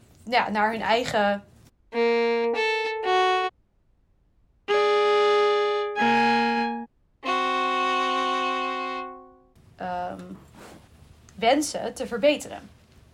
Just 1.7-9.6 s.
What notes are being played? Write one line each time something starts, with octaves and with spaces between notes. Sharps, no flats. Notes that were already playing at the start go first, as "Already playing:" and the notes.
A#3
A4
F#4
G#4 D5
A#3 G#5
C4 F#4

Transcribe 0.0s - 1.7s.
ja, naar hun eigen